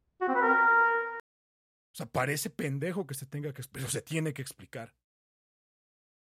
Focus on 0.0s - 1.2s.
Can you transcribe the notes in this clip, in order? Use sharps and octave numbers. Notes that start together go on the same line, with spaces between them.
F#4
C4
B4
A#4